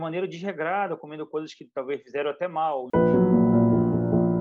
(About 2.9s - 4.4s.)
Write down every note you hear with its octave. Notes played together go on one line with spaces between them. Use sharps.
A#1 B4
F#3
A#2
A#2
A#1
A#1
A#1